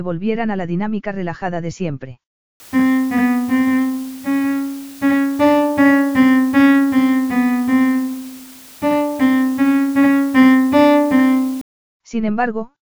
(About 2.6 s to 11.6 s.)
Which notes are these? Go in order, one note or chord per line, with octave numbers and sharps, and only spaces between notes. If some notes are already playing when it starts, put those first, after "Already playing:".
C4
B3
C4
C#4
C#4
D4
C#4
C4
C#4
C4
B3
C4
D4
C4
C#4
C#4
C4
D4
C4